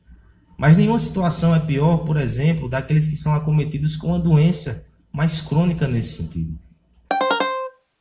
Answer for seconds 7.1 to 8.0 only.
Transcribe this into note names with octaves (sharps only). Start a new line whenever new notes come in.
G5
C5
A#4
C5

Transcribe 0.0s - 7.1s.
Mas nenhuma situação é pior, por exemplo, daqueles que são acometidos com uma doença mais crônica nesse sentido.